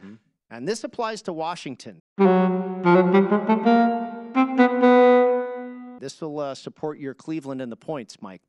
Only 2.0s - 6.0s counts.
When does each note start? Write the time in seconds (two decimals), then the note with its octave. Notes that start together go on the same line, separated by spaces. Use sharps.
2.19 G3
2.26 F#3
2.85 F3
2.95 F#3
3.13 G3
3.31 G#3
3.48 A3
3.65 A#3
4.36 C4
4.59 B3
4.82 B3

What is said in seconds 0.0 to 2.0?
Mm-hmm. And this applies to Washington.